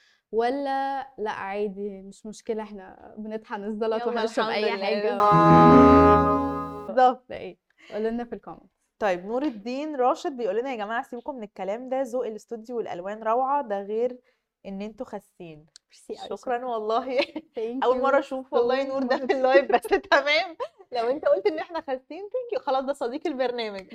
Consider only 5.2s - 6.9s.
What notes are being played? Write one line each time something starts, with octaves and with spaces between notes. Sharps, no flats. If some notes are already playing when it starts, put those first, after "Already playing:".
Already playing: G#3 G#4
E3
E2
C#4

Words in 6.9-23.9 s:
بالظبط. إيه قولوا لنا في ال comment طيب نور الدين راشد بيقول لنا يا جماعة سيبكم من الكلام ده ذوق الاستوديو والألوان روعة ده غير إن أنتوا خاسين. شكرا والله. أول مرة أشوف والله نور ده في. ال live بس تمام. لو انت قلت ان إحنا خاسين thank خلاص ده صديق البرنامج.